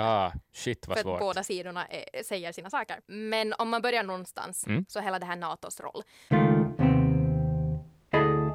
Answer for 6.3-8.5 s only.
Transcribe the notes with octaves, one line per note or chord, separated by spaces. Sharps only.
C#2 D#3 A3 F4
D#2 C3 B3 C4
D2 E4 G#4 A4 D#5 B5